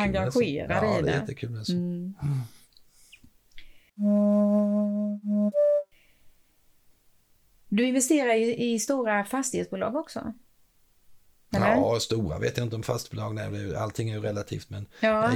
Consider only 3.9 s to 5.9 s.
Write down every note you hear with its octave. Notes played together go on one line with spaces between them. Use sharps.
G#3
G#3
D5